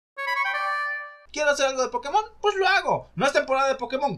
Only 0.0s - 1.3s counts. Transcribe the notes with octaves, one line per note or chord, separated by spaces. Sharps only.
C#5
B5
C#6
G5
D5